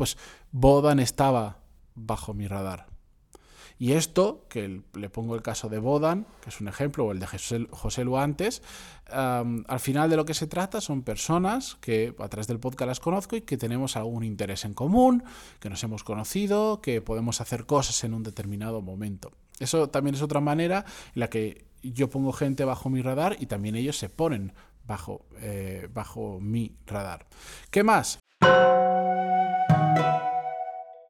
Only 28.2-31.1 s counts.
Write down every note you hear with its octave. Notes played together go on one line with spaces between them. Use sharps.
F#3 C5 F#5 C6 E6
D#3
B4 E5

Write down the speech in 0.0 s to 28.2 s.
pues Bodan estaba bajo mi radar y esto, que le pongo el caso de Bodan, que es un ejemplo, o el de José, Lu antes, al final de lo que se trata son personas que a través del podcast las conozco y que tenemos algún interés en común, que nos hemos conocido, que podemos hacer cosas en un determinado momento. Eso también es otra manera en la que yo pongo gente bajo mi radar y también ellos se ponen bajo, eh, bajo mi radar. ¿Qué más?